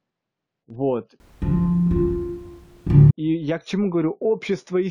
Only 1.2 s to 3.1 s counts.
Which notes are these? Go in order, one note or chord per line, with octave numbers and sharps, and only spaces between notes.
F3
F4
D2 A2